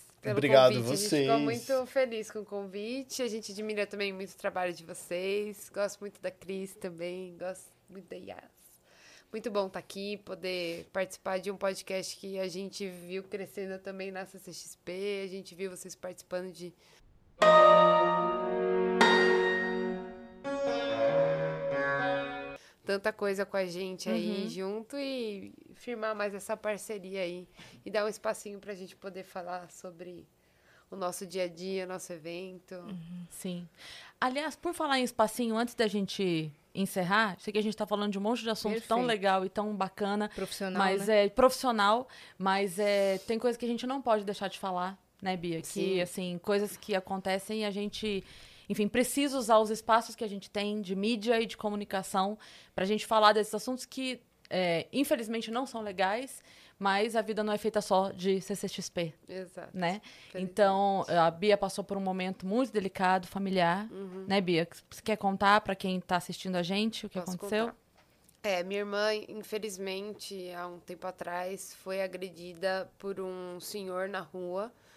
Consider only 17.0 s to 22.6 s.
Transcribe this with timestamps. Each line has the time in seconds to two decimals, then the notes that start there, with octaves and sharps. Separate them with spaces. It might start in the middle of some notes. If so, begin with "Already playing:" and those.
17.42 F3 D5 D#5 A#5
18.19 F#3 A#3
19.01 A#5
20.44 C#4
20.67 A#3
20.89 A2
21.08 D#2
21.71 C#3
21.99 B3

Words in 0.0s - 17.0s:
pelo Obrigado convite. A gente vocês. ficou muito feliz com o convite. A gente admira também muito o trabalho de vocês. Gosto muito da Cris também. Gosto muito da Yas. Muito bom estar aqui, poder participar de um podcast que a gente viu crescendo também na CCXP. A gente viu vocês participando de